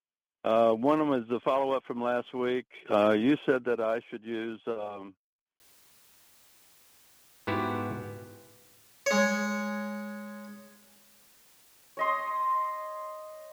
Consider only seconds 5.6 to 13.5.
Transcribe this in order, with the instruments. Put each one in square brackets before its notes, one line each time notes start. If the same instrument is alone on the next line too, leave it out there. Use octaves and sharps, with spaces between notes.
[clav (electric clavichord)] G#2 B3 E4 F#4 G4
[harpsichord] G#3 C#5
[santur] C#5 D#5 C6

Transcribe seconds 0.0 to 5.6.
Uh, one of them is the follow up from last week. Uh, you said that I should use um,